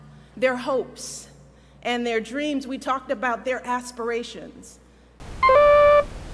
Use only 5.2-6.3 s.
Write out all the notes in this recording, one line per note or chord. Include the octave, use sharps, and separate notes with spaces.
C6
C5
D5